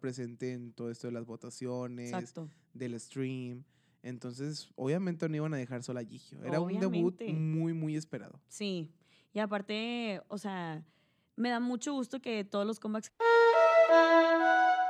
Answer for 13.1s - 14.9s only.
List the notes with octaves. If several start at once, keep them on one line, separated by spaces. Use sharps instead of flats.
A#4
E5
E4
F#5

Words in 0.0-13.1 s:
presente en todo esto de las votaciones, Exacto. del stream. Entonces, obviamente no iban a dejar sola a Gigio. Era un debut Obviamente. muy, muy esperado. Sí. Y aparte, o sea, me da mucho gusto que todos los comebacks